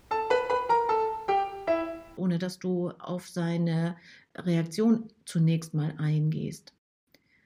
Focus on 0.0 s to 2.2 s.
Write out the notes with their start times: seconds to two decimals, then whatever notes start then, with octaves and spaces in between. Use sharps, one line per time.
0.11 A4 A5
0.30 B4 B5
0.50 B4 B5
0.69 A#4 A#5
0.89 A4 A5
1.28 G4 G5
1.67 E4 E5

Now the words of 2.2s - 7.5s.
ohne dass du auf seine Reaktion zunächst mal eingehst.